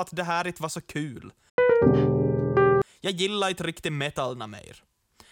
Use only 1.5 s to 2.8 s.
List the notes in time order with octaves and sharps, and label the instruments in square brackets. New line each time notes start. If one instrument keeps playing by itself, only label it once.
[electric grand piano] B4
A#4
[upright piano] E1 E2 D3 [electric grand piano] G4
[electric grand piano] G4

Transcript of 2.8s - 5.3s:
Jag gillar inte riktigt metalna mer.